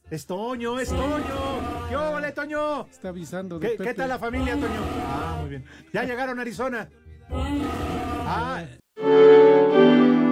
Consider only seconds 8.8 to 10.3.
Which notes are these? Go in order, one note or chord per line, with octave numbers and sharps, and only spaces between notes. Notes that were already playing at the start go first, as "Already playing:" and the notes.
D3 F#3 C#4 A4
E3 B3 D4 G4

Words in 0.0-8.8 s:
es Toño, es Toño. ¿Qué ole, Toño? Está avisando de ¿Qué, Pepe. qué tal la familia, Toño? Ah, muy bien. Ya llegaron a Arizona. Ah,